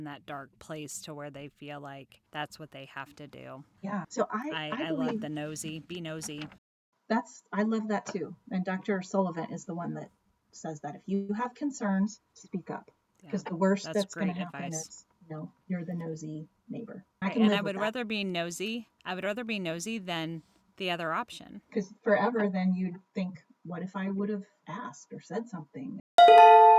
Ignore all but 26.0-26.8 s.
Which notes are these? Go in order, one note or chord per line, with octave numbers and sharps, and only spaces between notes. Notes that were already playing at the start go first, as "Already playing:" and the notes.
F5
A4
A5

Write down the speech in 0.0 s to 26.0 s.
that dark place to where they feel like that's what they have to do. Yeah. So I I, I, I love the nosy. Be nosy. That's I love that too. And Dr. Sullivan is the one that says that if you have concerns, speak up. because the worst that's that's, going to happen advice. is you know you're the nosy neighbor. I Right, and I would rather be nosy. I would rather be nosy than the other option. because forever then you'd think what if i would have asked or said something?